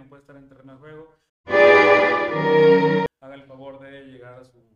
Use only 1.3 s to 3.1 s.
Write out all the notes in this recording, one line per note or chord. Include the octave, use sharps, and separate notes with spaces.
D#4 F4 G4 G#4 B4 D5
D#3 F#3 C#4 A#4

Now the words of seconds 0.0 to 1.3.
No puede estar en terreno de juego,